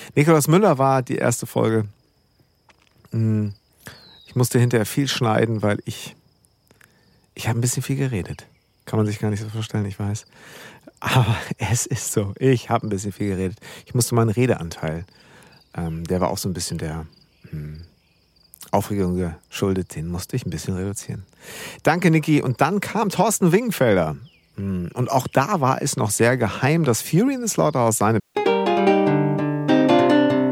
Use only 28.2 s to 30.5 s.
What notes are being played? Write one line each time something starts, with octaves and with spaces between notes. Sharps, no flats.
G#4
G3 G4 A#4
F4 G#4
G3
D#4 G4
D3
D3
C4 D#4 G4
D4 F4
C3
D4
C3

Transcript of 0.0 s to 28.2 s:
Nikolaus Müller war die erste Folge. Hm, ich musste hinterher viel schneiden, weil ich ich habe ein bisschen viel geredet. Kann man sich gar nicht so vorstellen, ich weiß. Aber es ist so. Ich habe ein bisschen viel geredet. Ich musste meinen Redeanteil, ähm, der war auch so ein bisschen der hm, Aufregung geschuldet, den musste ich ein bisschen reduzieren. Danke, Niki. Und dann kam Thorsten Wingenfelder. Hm, und auch da war es noch sehr geheim, dass Fury in the Slaughterhouse, seine